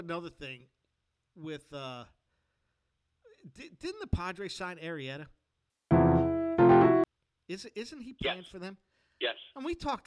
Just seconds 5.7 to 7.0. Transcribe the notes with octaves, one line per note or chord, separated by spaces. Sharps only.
E2 C3 F3 E4
C3 F3 A3 F4
F4 G4
E4 F#4